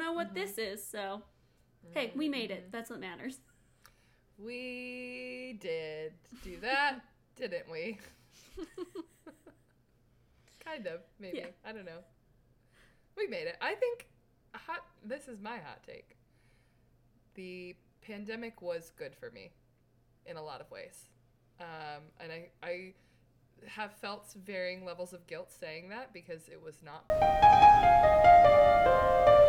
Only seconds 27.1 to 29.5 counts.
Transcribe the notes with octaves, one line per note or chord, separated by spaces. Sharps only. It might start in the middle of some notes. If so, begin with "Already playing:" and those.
Already playing: D#5
G5
G#5
G5
G#5
F5
D#5
F5
D5
C5
D5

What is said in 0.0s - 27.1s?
know what this is. So, hey, we made it. That's what matters. we did do that didn't we? Kind of maybe. Yeah. i don't know. We made it. I think hot this is my hot take. The pandemic was good for me in a lot of ways. Um, and I, I have felt varying levels of guilt saying that because it was not